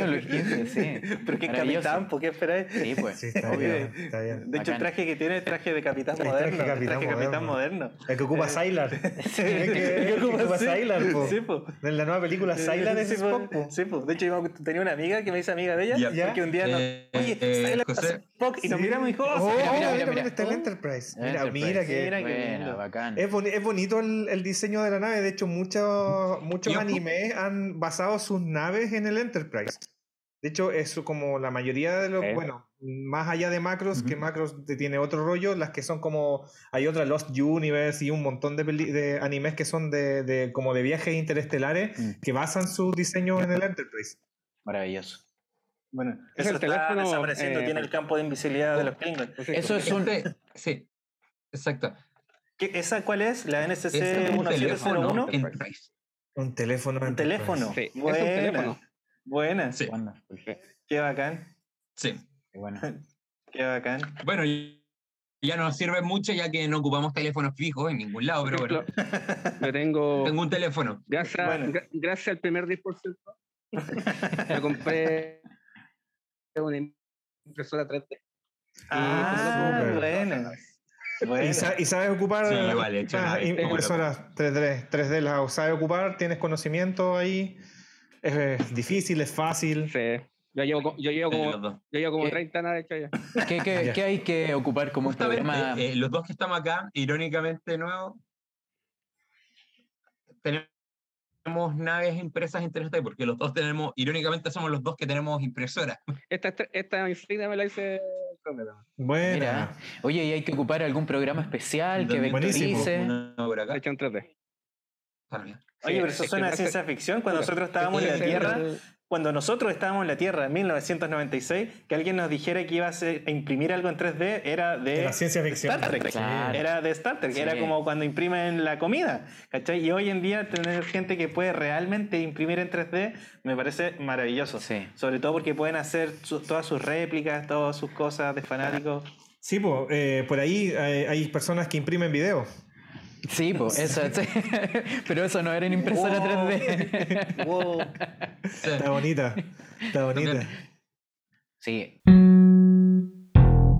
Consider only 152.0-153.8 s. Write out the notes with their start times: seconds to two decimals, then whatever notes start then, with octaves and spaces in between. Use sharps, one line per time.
152.07 F#3
153.35 E1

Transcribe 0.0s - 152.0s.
Luis XV, sí. Pero que es Maravilloso. capitán, ¿por qué esperáis? Sí, pues. Sí, está bien, está bien. De hecho, el traje que tiene es traje de capitán Traje moderno. traje de capitán moderno. El que ocupa Sylar. Sí, El que, ocupa sí. Sylar. Sí, po. En la nueva película Sylar es. Spock, po. Sí, po. De hecho, yo tenía una amiga que me hice amiga de ella. Ya. Porque un día nos. Eh, Oye, eh, José. es Spock. Y nos Sí. miramos y dijo, Oh, oh, mira, mira, mira, mira, está el Oh. Enterprise. Mira, Enterprise. mira que Mira qué Buena, lindo. bacán. es, boni- es bonito el, el diseño de la nave. De hecho, muchos muchos animes han basado sus naves en el Enterprise. De hecho, es como la mayoría de los, bueno, más allá de Macros, que Macros tiene otro rollo, las que son como, hay otra Lost Universe y un montón de, peli- de animes que son de, de- como de viajes interestelares Mm, que basan su diseño en el Enterprise. Maravilloso. Bueno, Es eso el está teléfono, desapareciendo. eh, tiene el campo de invisibilidad de los Klingons. Eso es un. Este- sí, exacto. ¿Qué- ¿Esa cuál es? ¿La NSC Este es un teléfono 1701? Enterprise. Un teléfono Un teléfono. Sí, es un teléfono. Buena. Sí, Bueno, Qué bacán. sí. qué bueno. Qué bacán. Bueno, ya no nos sirve mucho ya que no ocupamos teléfonos fijos en ningún lado, pero bueno, yo tengo, tengo un teléfono. gracias, Bueno. gra- gracias al primer 10%, me compré una impresora 3D. Ah, bueno. ¿Y, Bueno. sa- y sabes ocupar Sí, im- como impresoras 3D, 3D las sabes ocupar? ¿Tienes conocimiento ahí? ¿Es, es difícil? ¿Es fácil? Sí. Yo llevo, yo llevo Eh, como, yo llevo como Eh, 30 años de hecho ya. ¿Qué, qué, Ya. qué hay que ocupar como programa? eh, los dos que estamos acá, irónicamente nuevo, tenemos naves impresas en 3D, porque los dos tenemos, irónicamente somos los dos que tenemos impresoras. Esta, esta insignia me la hice Buena. Mira, oye, ¿y hay que ocupar algún programa especial que Buenísimo. vectorice? Una por acá. hecha en 3D. Oye, pero eso es suena a ciencia ficción. Cuando nosotros estábamos en la Tierra, cuando nosotros estábamos en la Tierra en 1996, que alguien nos dijera que iba a, imprimir algo en 3D era de ciencia ficción. Star Trek. Claro. Era de Star Trek. Sí. Era como cuando imprimen la comida. ¿Cachai? Y hoy en día tener gente que puede realmente imprimir en 3D me parece maravilloso. Sí. Sobre todo porque pueden hacer su- todas sus réplicas, todas sus cosas de fanáticos. Sí, po, eh, por ahí hay, hay personas que imprimen video. Sí, pues, eso, sí. pero eso no era en impresora Wow. 3D. Wow. Sí. Está bonita. Está bonita. Sí,